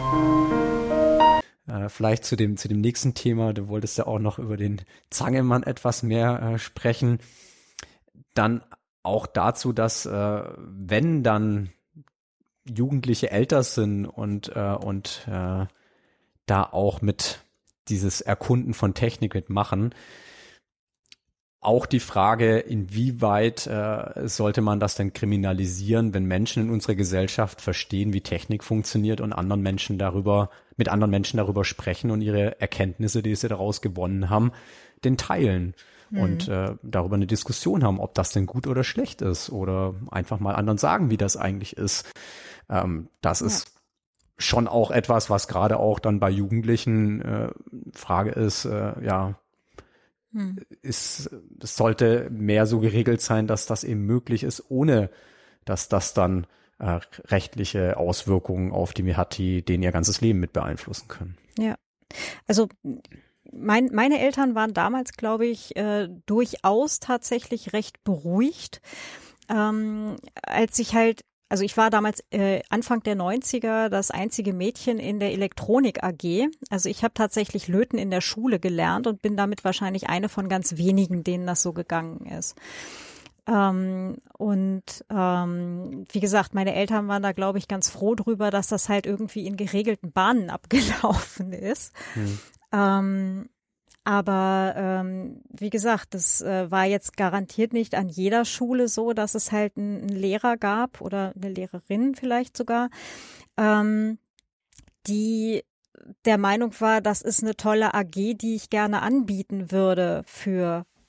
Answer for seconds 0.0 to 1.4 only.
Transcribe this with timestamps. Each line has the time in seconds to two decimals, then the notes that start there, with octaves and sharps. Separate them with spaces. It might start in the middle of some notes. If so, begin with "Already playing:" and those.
Already playing: C3 C6
0.12 D#3
0.51 A#3
0.90 D#4
1.20 A#5